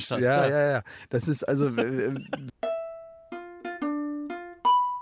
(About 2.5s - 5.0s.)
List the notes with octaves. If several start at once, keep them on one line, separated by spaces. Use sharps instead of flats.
E5
F4
F4
D4
F4
B5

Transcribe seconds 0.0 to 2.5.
Hast, ja, ja, ja. Das ist also, wenn